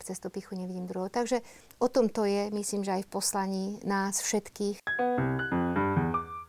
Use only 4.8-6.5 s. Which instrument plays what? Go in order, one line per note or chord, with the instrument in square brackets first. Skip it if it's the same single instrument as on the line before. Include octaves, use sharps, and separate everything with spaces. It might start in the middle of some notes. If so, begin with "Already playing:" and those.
[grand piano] G#6
B3
C2
F#6
F2
G2
E2
D6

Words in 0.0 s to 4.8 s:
cez tú pichu nevidím druhou. Takže o tom to je, myslím, že aj v poslaní nás všetkých,